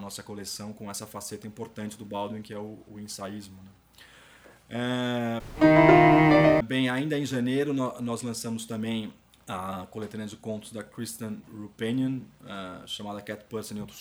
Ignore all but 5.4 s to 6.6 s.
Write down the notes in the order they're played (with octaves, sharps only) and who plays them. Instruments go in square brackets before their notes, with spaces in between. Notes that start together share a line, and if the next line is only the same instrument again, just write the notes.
[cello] D#3 [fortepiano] D#4
[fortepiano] E4
F4
E4
D5
D#5